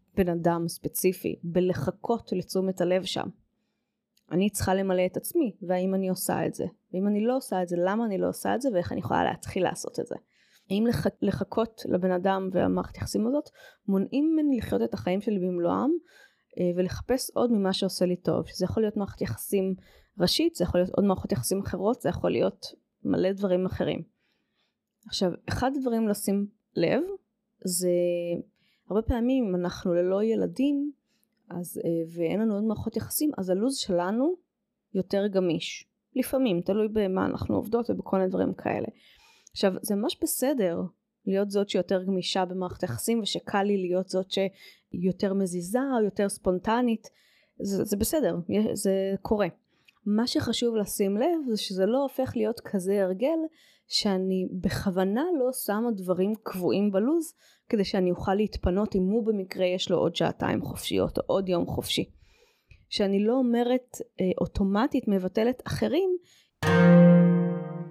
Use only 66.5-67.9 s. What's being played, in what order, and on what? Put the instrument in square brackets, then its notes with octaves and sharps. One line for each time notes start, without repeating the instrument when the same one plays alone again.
[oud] D#3 F3